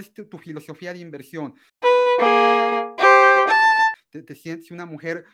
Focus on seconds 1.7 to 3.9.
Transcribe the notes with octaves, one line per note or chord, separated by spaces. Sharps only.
B4
A#3 G#4
G4 C5
A5